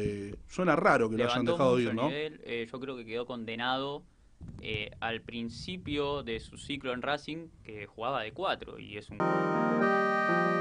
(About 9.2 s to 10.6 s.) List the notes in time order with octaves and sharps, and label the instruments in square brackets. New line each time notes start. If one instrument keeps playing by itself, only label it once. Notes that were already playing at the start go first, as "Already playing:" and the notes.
Already playing: [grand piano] D#3 F3 G3 [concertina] C4 D#4 A#4 D#5
[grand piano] G3
A#3
A#3
[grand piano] G3 [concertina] G4 D#5 G5
[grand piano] F3
G3